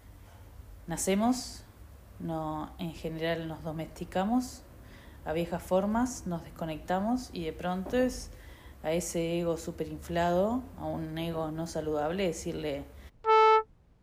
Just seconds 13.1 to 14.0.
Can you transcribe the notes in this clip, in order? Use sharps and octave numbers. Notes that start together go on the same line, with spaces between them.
A4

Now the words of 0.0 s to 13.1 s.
nacemos, no, en general nos domesticamos a viejas formas, nos desconectamos y de pronto es a ese ego súper inflado, a un ego no saludable, decirle,